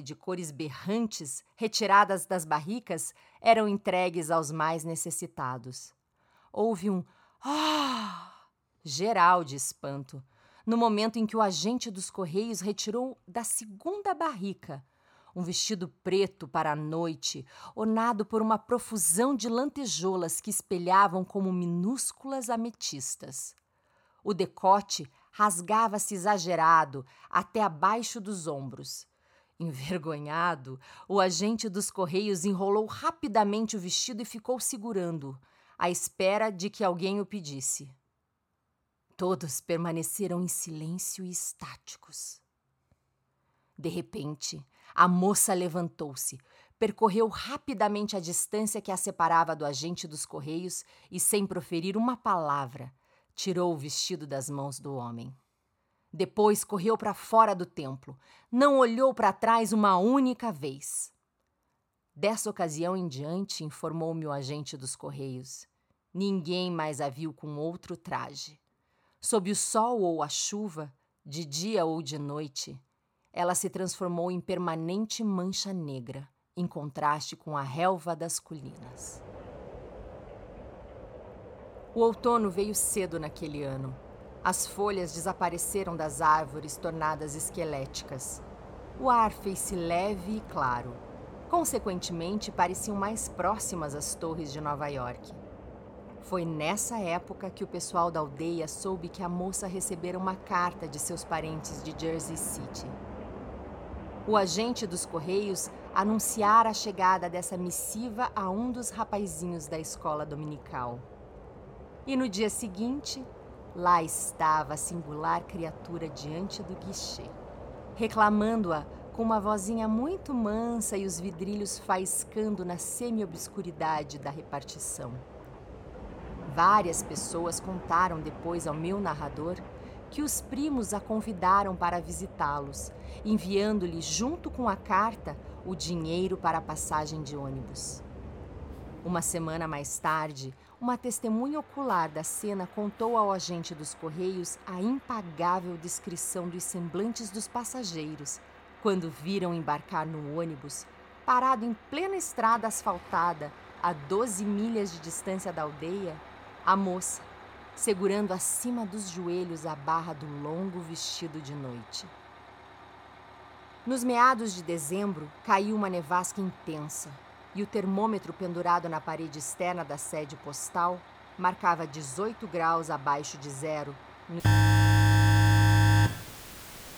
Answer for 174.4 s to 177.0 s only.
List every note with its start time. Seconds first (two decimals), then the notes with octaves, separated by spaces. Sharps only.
174.45 A1 G#2